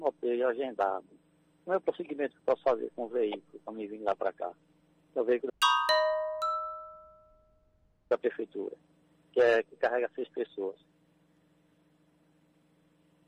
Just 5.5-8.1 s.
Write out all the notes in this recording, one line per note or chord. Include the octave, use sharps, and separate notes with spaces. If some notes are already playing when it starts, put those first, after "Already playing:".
A#5 B5 C#6 D#6 G6 F7
D#5 B5
E6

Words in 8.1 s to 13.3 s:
da prefeitura, que, é, que carrega seis pessoas.